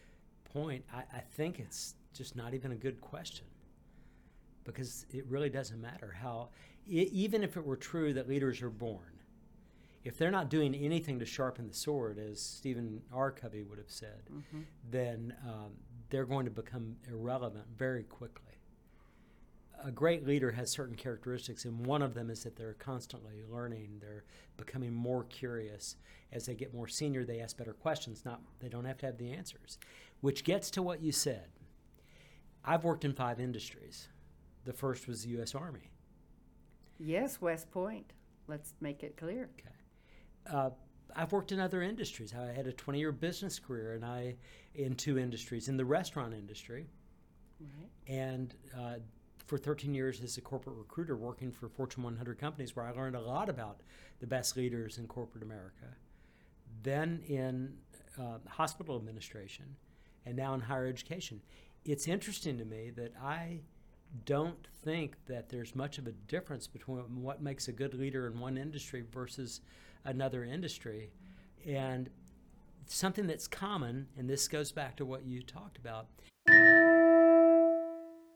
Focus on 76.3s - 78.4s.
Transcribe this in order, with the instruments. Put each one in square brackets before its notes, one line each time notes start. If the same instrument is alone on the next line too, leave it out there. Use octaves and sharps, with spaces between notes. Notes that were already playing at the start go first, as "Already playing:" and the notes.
[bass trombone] E4 [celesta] A6 A#6